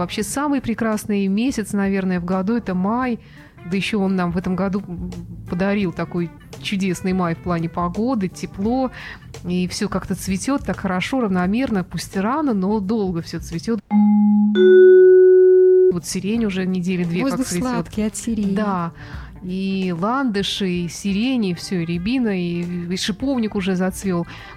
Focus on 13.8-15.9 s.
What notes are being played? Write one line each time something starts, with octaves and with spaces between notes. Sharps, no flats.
G#3
F#4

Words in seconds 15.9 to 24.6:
Вот сирень уже недели две Воздух как цветет. сладкий от сирени. Да, и ландыши, и сирени, и все, и рябина, и, и шиповник уже зацвел.